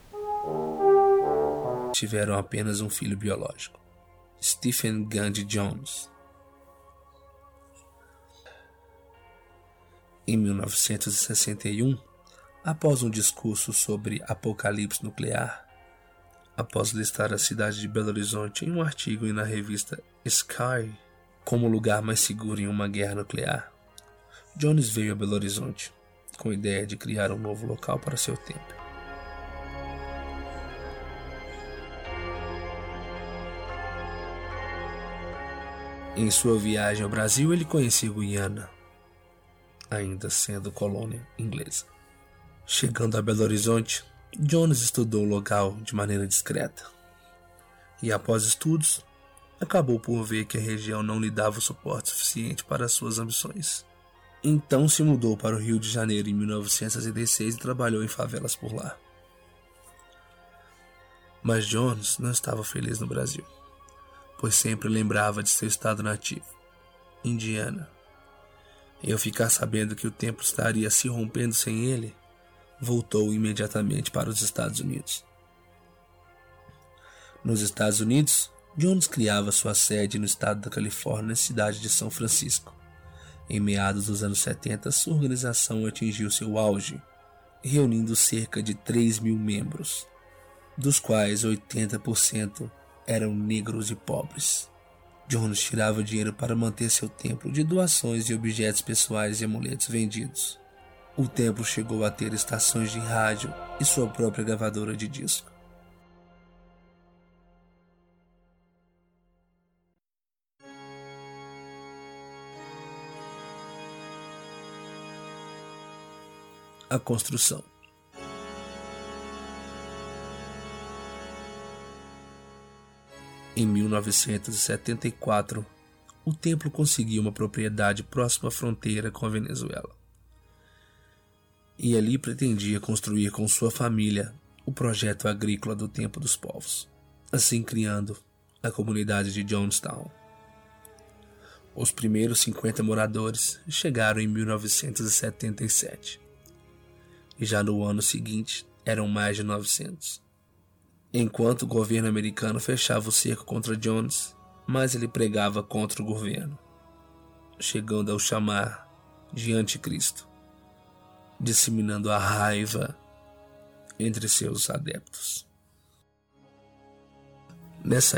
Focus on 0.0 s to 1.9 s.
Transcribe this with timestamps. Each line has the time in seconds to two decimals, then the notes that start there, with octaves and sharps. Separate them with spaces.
0.14 G#4
0.44 D#2
0.79 G4
1.21 D2
1.63 B2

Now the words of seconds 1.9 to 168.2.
tiveram apenas um filho biológico, Stephen Gandhi Jones. Em 1961, após um discurso sobre apocalipse nuclear, após listar a cidade de Belo Horizonte em um artigo na revista Sky como lugar mais seguro em uma guerra nuclear, Jones veio a Belo Horizonte com a ideia de criar um novo local para seu templo. Em sua viagem ao Brasil, ele conheceu Guiana, ainda sendo colônia inglesa. Chegando a Belo Horizonte, Jones estudou o local de maneira discreta. E após estudos, acabou por ver que a região não lhe dava o suporte suficiente para suas ambições. Então se mudou para o Rio de Janeiro em 1966 e trabalhou em favelas por lá. Mas Jones não estava feliz no Brasil pois sempre lembrava de seu estado nativo, Indiana. E ao ficar sabendo que o templo estaria se rompendo sem ele, voltou imediatamente para os Estados Unidos. Nos Estados Unidos, Jones criava sua sede no estado da Califórnia, cidade de São Francisco. Em meados dos anos 70, sua organização atingiu seu auge, reunindo cerca de 3 mil membros, dos quais 80% eram negros e pobres. Jones tirava dinheiro para manter seu templo de doações de objetos pessoais e amuletos vendidos. O templo chegou a ter estações de rádio e sua própria gravadora de disco. A construção. Em 1974, o templo conseguiu uma propriedade próxima à fronteira com a Venezuela. E ali pretendia construir com sua família o projeto agrícola do Tempo dos Povos, assim criando a comunidade de Jonestown. Os primeiros 50 moradores chegaram em 1977 e já no ano seguinte eram mais de 900 enquanto o governo americano fechava o cerco contra Jones, mas ele pregava contra o governo, chegando ao chamar de anticristo, disseminando a raiva entre seus adeptos. Nessa